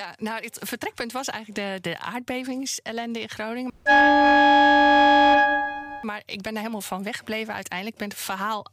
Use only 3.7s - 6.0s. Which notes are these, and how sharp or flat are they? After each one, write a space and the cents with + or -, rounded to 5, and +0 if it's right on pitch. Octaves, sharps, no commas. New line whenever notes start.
D4 +0 G#5 +0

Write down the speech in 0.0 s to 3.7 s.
Ja, nou, het vertrekpunt was eigenlijk de, de aardbevingsellende in Groningen.